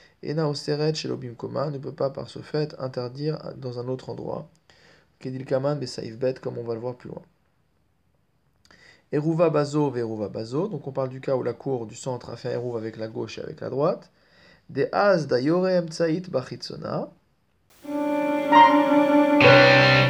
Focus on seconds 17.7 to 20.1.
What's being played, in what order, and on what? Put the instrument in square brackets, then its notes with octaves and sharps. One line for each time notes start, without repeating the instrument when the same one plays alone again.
[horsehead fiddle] C#4 D4
[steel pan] A#5 C6
[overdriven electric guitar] C3 G3 [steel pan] B4 C#5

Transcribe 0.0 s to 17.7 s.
ena oseret shelo ne peut pas par ce fait interdire dans un autre endroit. Kedil kaman bet, comme on va le voir plus loin. Eruva bazo veruva bazo. Donc on parle du cas où la cour du centre a fait un avec la gauche et avec la droite. De az dayore emtsait bachitsona.